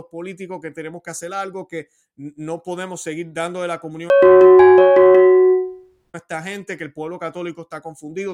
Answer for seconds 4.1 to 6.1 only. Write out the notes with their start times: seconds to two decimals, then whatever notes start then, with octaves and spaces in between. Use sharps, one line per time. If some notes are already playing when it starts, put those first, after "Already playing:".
Already playing: C#5
4.22 F#4
4.41 F#4
4.59 G#5
4.78 C#5
4.96 F#4
5.15 F#4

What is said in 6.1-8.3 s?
a esta gente, que el pueblo católico está confundido.